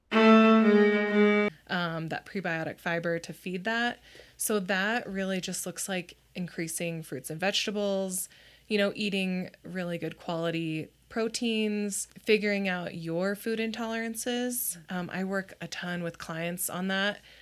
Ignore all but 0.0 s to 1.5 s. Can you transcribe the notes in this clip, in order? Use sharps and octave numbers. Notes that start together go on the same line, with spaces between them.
A3
G#3
G#3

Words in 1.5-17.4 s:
um, that prebiotic fiber to feed that. So that really just looks like increasing fruits and vegetables, you know, eating really good quality proteins, figuring out your food intolerances. Um, I work a ton with clients on that